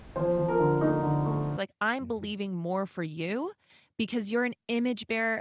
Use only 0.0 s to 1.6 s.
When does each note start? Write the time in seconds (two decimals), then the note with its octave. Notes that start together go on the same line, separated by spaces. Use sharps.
0.16 F3 C5
0.38 F3
0.48 A#4
0.60 D3
0.81 A3 D#4
1.03 D3
1.25 A3